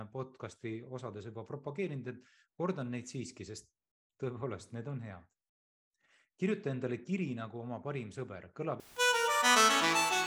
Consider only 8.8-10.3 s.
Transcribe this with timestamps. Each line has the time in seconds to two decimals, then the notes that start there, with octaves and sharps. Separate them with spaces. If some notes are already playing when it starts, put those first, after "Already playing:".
8.99 B4
9.13 A#4
9.28 D5
9.43 B3
9.56 A3
9.69 C#4
9.82 E3
9.94 A5
10.11 F#4